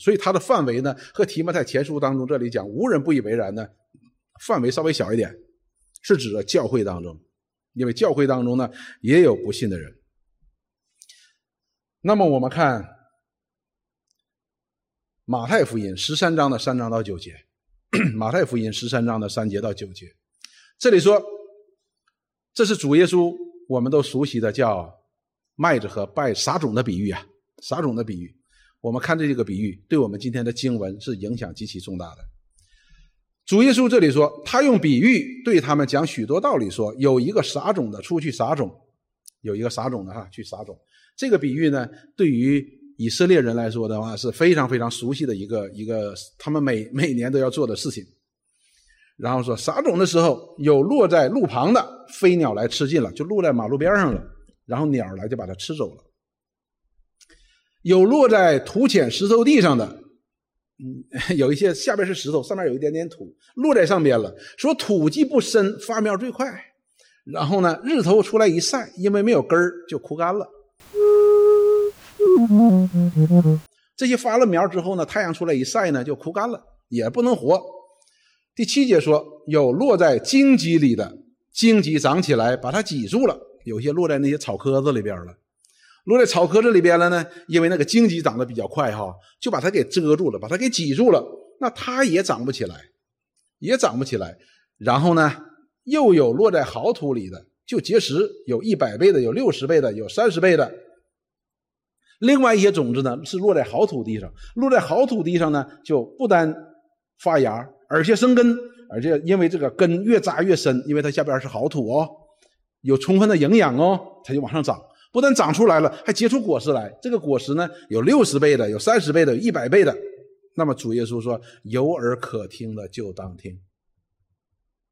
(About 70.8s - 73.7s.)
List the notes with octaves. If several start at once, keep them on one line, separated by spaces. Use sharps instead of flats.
G#4
G#4
F#4
A#3
G#3
A#3
F#3
F3
D#3
F3
D#3